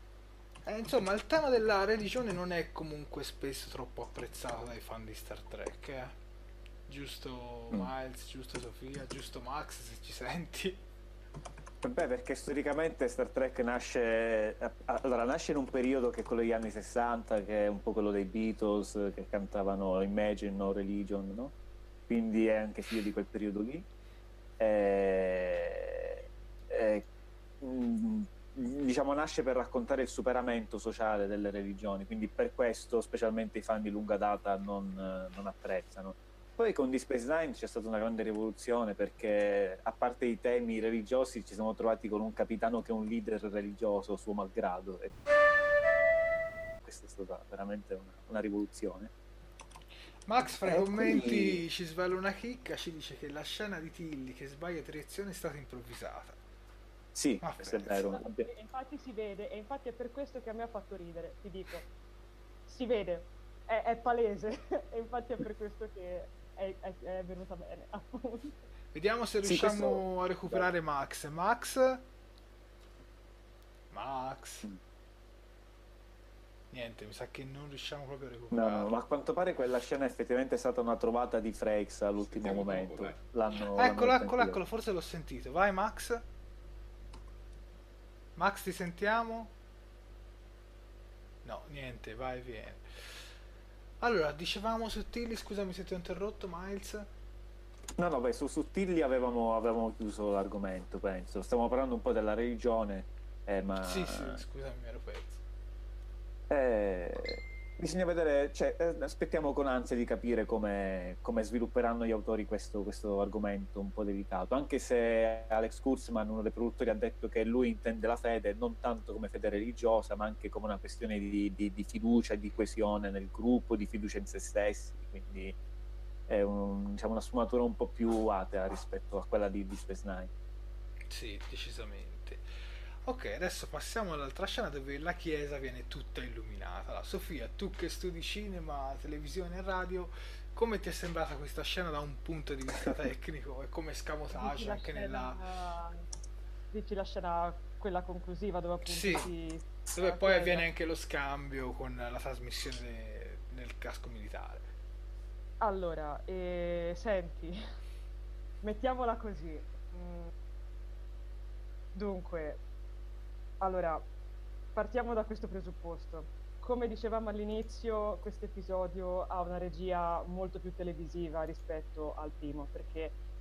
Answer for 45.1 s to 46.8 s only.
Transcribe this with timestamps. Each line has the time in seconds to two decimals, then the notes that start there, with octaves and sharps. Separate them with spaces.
45.27 D5
45.83 E5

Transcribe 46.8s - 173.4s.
questa è stata veramente una, una rivoluzione. Max fra i Eh, commenti quindi- ci svela una chicca, ci dice che la scena di Tilly che sbaglia direzione è stata improvvisata. Sì, questo è vero. No, e infatti si vede, e infatti è per questo che a me ha fatto ridere, ti dico. Si vede, è, è palese, e infatti è per questo che è, è- è venuta bene, appunto. Vediamo se Sì, riusciamo questo- a recuperare Max. Max? Max? Mm. Niente, mi sa che non riusciamo proprio a recuperare. no, ma a quanto pare quella scena è effettivamente stata una trovata di Frakes all'ultimo Sentiamo momento. dopo, Eccolo, eccolo, eccolo, forse l'ho sentito. Vai Max. Max ti sentiamo? No, niente, vai, vieni. Allora, dicevamo Tilly, scusami se ti ho interrotto, Miles. No, no, beh, su, Tilly avevamo, avevamo chiuso l'argomento, penso. Stavamo parlando un po' della religione, eh, ma... Sì, sì, scusami, mi ero perso. Eh, bisogna vedere, cioè, eh, aspettiamo con ansia di capire come, come svilupperanno gli autori questo, questo argomento un po' delicato, anche se Alex Kurzman, uno dei produttori, ha detto che lui intende la fede non tanto come fede religiosa, ma anche come una questione di, di- di fiducia, di coesione nel gruppo, di fiducia in se stessi, quindi è un- diciamo, una sfumatura un po' più atea rispetto a quella di, di Space Nine. Sì, decisamente. Ok, adesso passiamo all'altra scena dove la chiesa viene tutta illuminata. La Sofia, tu che studi cinema, televisione e radio, come ti è sembrata questa scena da un punto di vista tecnico e come scamotage anche nella... scena- Dici la scena, quella conclusiva, dove appunto Sì, si... dove poi chiesa. avviene anche lo scambio con la trasmissione nel casco militare. Allora, eh, senti, mettiamola così. Mm. Dunque, allora, partiamo da questo presupposto. Come dicevamo all'inizio, questo episodio ha una regia molto più televisiva rispetto al primo, perché